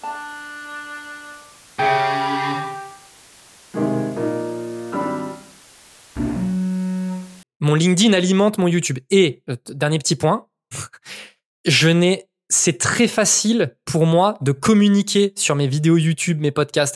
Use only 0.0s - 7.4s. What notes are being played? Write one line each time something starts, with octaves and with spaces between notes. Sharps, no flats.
D4 A5
C#3 G4 G#4 E5 F#5 G5
G2 C3 D#3 G#3
A#2 F3 A#3 D#4
G#1 G3 D4 B5 E6 F6
C2 B2 A#3 D4
F#3